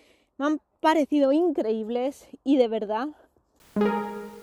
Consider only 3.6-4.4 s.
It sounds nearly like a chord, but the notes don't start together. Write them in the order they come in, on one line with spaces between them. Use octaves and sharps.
G#3 G#4 A#4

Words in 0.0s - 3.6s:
Me han parecido increíbles y de verdad